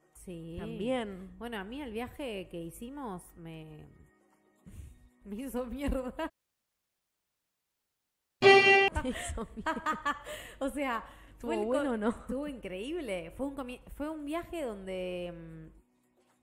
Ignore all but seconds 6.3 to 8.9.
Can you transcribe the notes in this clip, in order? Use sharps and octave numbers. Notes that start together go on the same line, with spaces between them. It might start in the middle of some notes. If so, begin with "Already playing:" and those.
G4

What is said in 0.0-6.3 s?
Sí. También. Bueno, a mí el viaje que hicimos me, me hizo mierda.